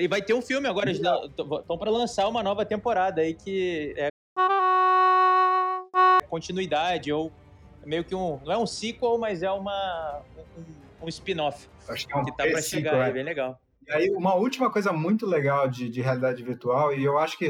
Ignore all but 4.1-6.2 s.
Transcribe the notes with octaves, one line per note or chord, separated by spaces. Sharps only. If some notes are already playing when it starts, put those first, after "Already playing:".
F#4
G4
F#4
F#4